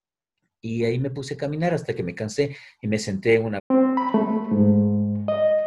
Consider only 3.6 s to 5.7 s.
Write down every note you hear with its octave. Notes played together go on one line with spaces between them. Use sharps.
C4
B5
A3
G#2
D#5